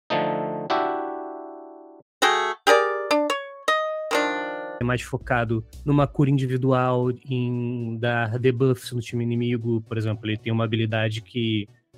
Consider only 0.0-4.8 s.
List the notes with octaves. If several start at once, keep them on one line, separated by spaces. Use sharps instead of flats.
D3 F3 A3 D#4
D4 E4 F#4 G4 E5
A3 F#4 G#4 G5
G4 G#4 A#4 D5
D4
C#5
D#5
D#3 F3 D4